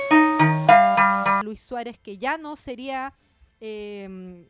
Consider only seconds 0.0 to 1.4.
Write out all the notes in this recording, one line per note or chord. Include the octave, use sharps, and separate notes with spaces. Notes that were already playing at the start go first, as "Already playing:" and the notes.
Already playing: C#5
D#4
D#3
G3 F5
G3
G3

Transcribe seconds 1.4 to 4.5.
Luis Suárez, que ya no sería Em,